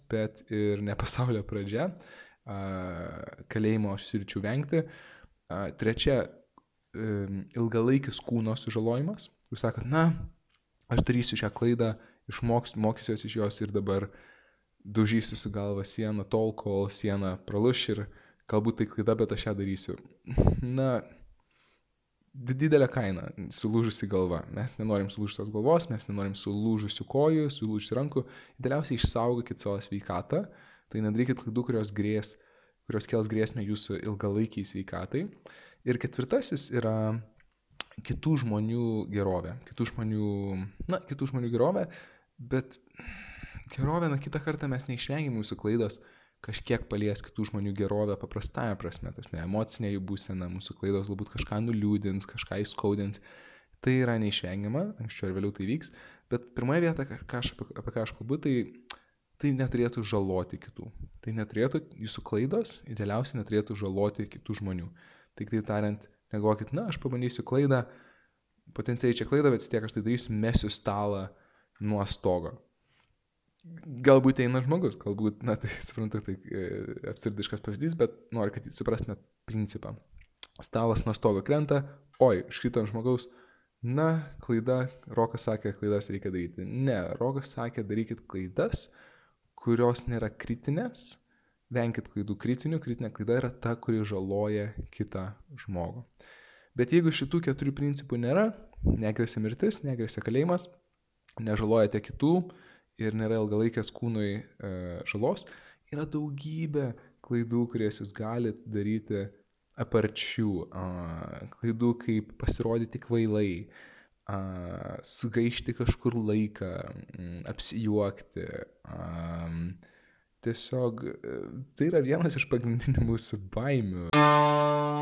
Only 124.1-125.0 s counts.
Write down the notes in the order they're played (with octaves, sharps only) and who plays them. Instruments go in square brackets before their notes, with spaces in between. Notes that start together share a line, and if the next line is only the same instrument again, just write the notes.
[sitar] D3